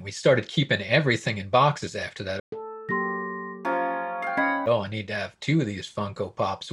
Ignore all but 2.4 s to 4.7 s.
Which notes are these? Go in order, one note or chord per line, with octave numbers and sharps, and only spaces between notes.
A4
F#3 A#3 G4 C6 A#6
F3 C#4 F4 A#5
F5 G5
C#4 D#5 F#5 B5 G#6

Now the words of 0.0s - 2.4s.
We started keeping everything in boxes after that.